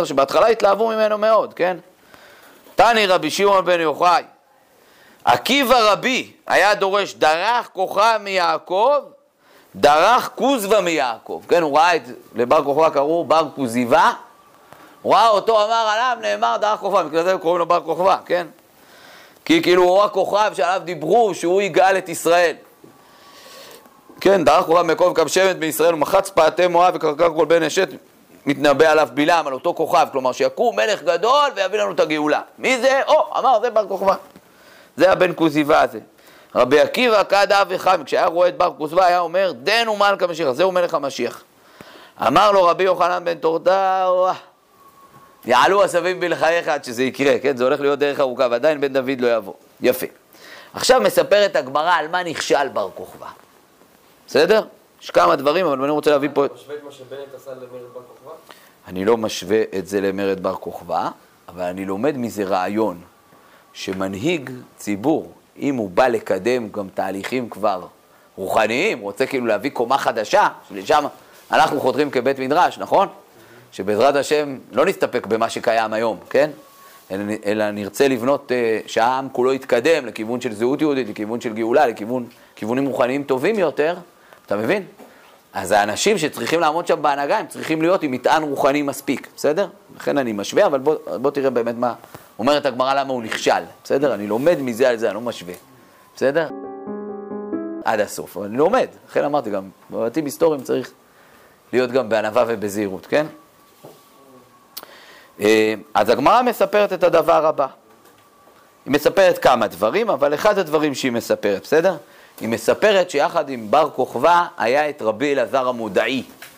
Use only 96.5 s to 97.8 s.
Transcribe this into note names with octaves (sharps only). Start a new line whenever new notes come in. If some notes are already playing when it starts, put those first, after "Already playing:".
Already playing: G#3 C#4 G4
G4
G#3
G4
G#3
E4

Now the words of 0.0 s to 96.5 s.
שבהתחלה התלהבו ממנו מאוד, כן? תני רבי שמעון בן יוחאי, עקיבא רבי היה דורש דרך כוכב מיעקב, דרך כוזבה מיעקב, כן, הוא ראה את, לבר כוכבא קראו בר כוזיבה, הוא ראה אותו, אמר עליו, נאמר דרך כוכבא, בגלל זה קוראים לו בר כוכבא, כן? כי כאילו הוא הכוכב שעליו דיברו שהוא יגאל את ישראל. כן, דרך כוכב מקום קו שבת בישראל ומחץ פעתי מואב וקרקר כל בן אשת מתנבא עליו בלעם, על אותו כוכב, כלומר שיקום מלך גדול ויביא לנו את הגאולה. מי זה? או, אמר, זה בר כוכבא. זה הבן כוזיבה הזה. רבי עקיבא כד אב וחם, כשהיה רואה את בר כוזיבה היה אומר, דן ומלכה משיח, זהו מלך המשיח. אמר לו רבי יוחנן בן תורתאו, יעלו עשבים בלחייך עד שזה יקרה, כן? זה הולך להיות דרך ארוכה, ועדיין בן דוד לא יבוא. יפה. עכשיו מספרת הגמרא על מה נכשל בר כוכבא. בסדר? יש כמה דברים, אבל אני רוצה להביא פה... אתה משווה את מה שבנט עשה למרד בר כוכבא? אני לא משווה את זה למרד בר כוכבא, אבל אני לומד מזה רעיון, שמנהיג ציבור, אם הוא בא לקדם גם תהליכים כבר רוחניים, רוצה כאילו להביא קומה חדשה, שלשם אנחנו חותרים כבית מדרש, נכון? שבעזרת השם לא נסתפק במה שקיים היום, כן? אלא, אלא נרצה לבנות, אה, שהעם כולו יתקדם לכיוון של זהות יהודית, לכיוון של גאולה, לכיוונים רוחניים טובים יותר, אתה מבין? אז האנשים שצריכים לעמוד שם בהנהגה, הם צריכים להיות עם מטען רוחני מספיק, בסדר? לכן אני משווה, אבל בוא, בוא תראה באמת מה אומרת הגמרא למה הוא נכשל, בסדר? אני לומד מזה על זה, אני לא משווה, בסדר?